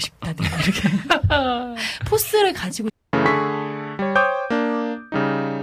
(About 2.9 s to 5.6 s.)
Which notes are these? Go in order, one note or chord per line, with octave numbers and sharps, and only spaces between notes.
F#2 C#3 E3 A3
D3 A3 G#4 A4 C#6 B6
G3 C#5
C5 C#5 G5 D6 D#6 G6
A#3 D4
C#3 G3 D#4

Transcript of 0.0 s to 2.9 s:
싶다. 이렇게 포스를 가지고